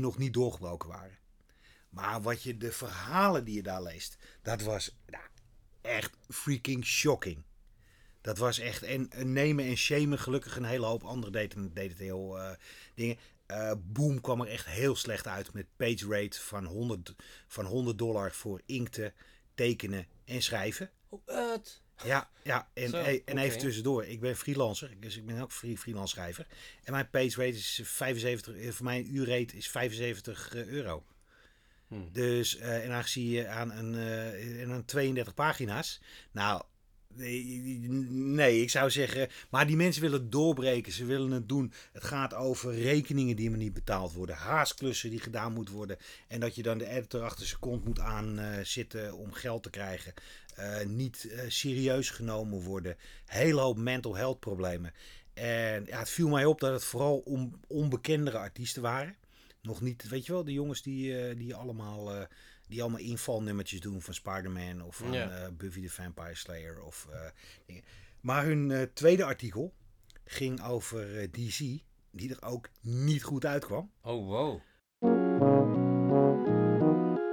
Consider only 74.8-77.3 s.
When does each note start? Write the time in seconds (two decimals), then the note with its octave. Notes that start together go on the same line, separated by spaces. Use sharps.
75.03 F#3 A#3 C#4 F4 G#4
75.38 A#2 C#3 G#3 B3 D#4
75.74 B2 F#3 C#4
76.09 C#3 G#3 B3 F#4
76.44 A#2 F3 G#3 D#4 G#4
76.80 D#3 F3 B3 D#4 F#4
77.16 F4 G#4